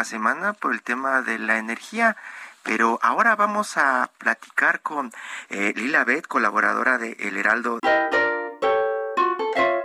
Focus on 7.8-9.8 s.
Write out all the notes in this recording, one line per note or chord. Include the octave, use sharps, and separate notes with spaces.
E4 G4 A#4 D#5
D4 F4 A#4 D5
G4 A4 C#5
F4 F#4
A4
F4 C#5 E5 F5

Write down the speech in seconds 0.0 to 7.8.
semana por el tema de la energía. Pero ahora vamos a platicar con eh, Lila Bet, colaboradora de El Heraldo